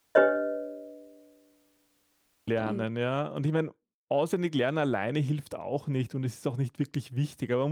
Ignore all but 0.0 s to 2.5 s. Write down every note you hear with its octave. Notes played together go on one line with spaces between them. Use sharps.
D4 G4 B4 C#5 D#5